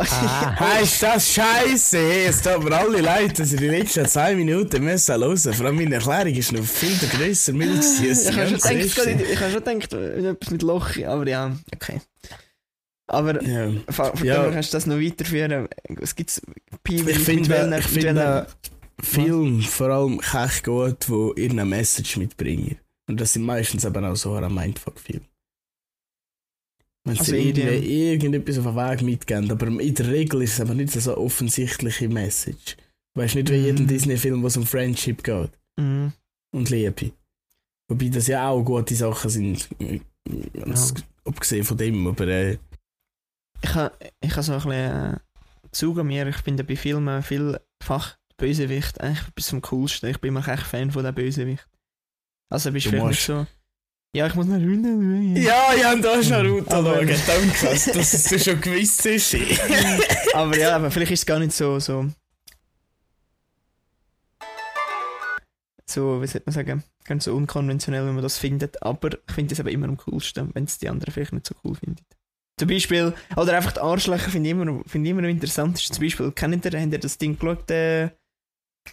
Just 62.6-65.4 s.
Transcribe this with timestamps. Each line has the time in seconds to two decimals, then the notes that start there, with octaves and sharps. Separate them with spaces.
64.41 E4 A4
64.57 E5 A5
64.76 D5 A#5 C6
64.88 F#4 G#4
65.00 B4
65.20 G#4 D#6 F#6